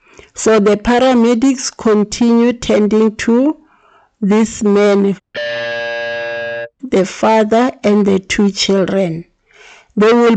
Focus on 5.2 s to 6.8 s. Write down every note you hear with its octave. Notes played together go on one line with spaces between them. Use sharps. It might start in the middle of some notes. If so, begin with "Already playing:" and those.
A#4 D5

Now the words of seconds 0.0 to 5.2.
So the paramedics continue tending to this man,